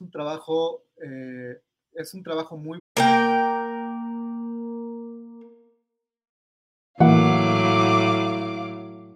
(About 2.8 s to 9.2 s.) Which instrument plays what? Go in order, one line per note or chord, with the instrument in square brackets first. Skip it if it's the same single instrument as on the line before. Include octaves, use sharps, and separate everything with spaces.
[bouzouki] A#3 A#4 G5
[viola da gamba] A2 F#3 [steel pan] E3 A#3 [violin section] F5 D6 [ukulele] F#5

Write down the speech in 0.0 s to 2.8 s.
un trabajo... Eh, es un trabajo muy